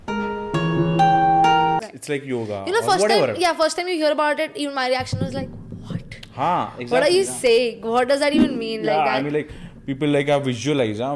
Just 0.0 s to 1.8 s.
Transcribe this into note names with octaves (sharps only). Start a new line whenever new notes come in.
G#3 A#4
E3 C#5
E3
G5
A#4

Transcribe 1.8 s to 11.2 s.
Right. It's like yoga. You know, first whatever. time, yeah, first time you hear about it, even my reaction was like, what? Huh, exactly. What are you saying? What does that even mean? yeah, like, I, I mean, like people like I visualize, huh?